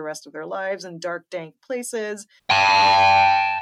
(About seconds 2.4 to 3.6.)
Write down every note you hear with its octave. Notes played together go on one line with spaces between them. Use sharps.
G5 A5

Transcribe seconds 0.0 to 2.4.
rest of their lives in dark dank places